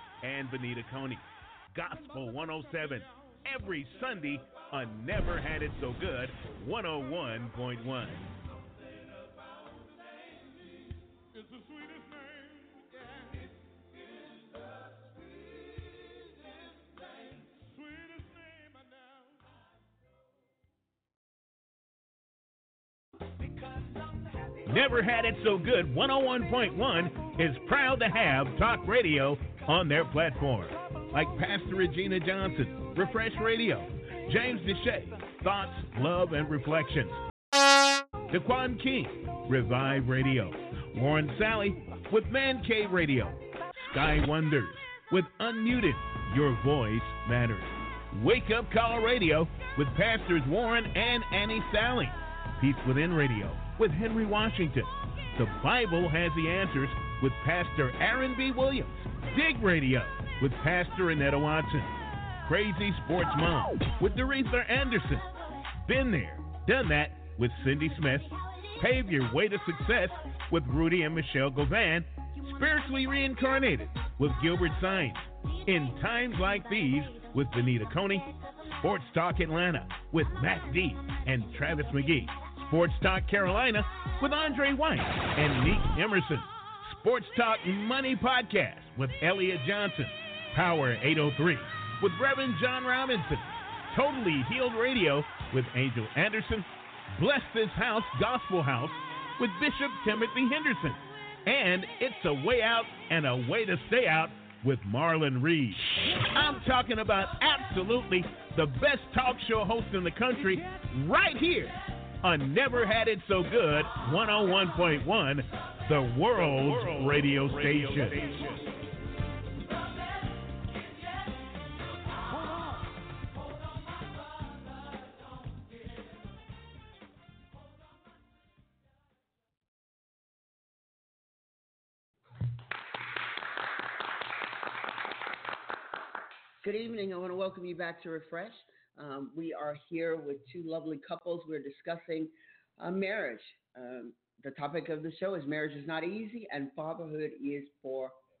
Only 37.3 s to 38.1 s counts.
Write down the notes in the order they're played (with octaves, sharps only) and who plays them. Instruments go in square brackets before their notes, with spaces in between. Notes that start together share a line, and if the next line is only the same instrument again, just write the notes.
[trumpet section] C#4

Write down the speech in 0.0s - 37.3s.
and Benita Coney. Gospel 107 every Sunday on Never Had It So Good 101.1. Never Had It So Good 101.1 is proud to have talk radio on their platform. Like Pastor Regina Johnson, Refresh Radio, James Deshay, Thoughts, Love, and Reflections,